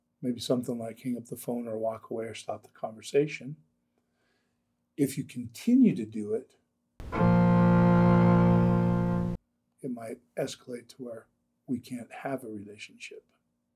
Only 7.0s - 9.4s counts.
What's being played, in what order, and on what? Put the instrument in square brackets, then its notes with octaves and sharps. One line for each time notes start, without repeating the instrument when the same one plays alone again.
[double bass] A#2 F3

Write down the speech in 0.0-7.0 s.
maybe something like hang up the phone or walk away or stop the conversation. If you continue to do it,